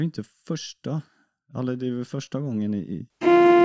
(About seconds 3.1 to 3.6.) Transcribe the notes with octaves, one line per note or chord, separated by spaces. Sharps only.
F4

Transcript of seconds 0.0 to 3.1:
är inte första, eller det är väl första gången i,